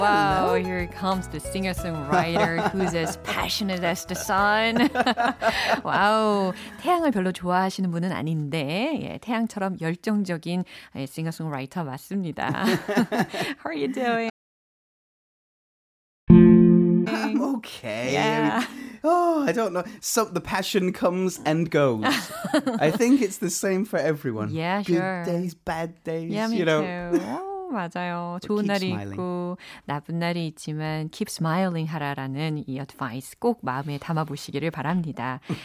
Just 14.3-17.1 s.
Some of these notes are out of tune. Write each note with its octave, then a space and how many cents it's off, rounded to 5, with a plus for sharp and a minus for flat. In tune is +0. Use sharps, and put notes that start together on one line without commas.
F3 +0 A3 +0